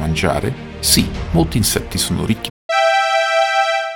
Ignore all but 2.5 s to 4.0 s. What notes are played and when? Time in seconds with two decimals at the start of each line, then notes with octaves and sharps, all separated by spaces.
2.69 E5 G5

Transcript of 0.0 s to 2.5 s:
mangiare? Sì, molti insetti sono ricchi